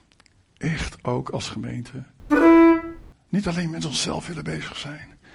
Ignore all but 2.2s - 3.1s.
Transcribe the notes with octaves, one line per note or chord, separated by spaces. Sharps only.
D4
B4
E4